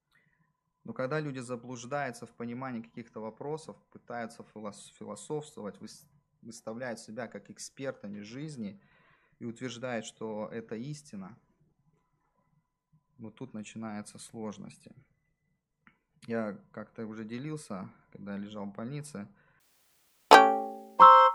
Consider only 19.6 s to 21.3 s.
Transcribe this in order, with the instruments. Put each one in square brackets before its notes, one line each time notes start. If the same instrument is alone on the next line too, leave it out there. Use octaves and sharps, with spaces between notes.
[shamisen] A3 C#4 G4
[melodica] C5 C6 [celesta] A#5 C#6 E6